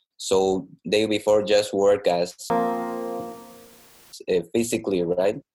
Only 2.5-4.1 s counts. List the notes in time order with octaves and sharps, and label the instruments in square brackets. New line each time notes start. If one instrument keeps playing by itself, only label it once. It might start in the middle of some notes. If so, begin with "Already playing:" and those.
Already playing: [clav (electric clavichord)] F3 C4 F4 A#4 [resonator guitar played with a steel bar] A#3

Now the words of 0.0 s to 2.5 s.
So they before just work as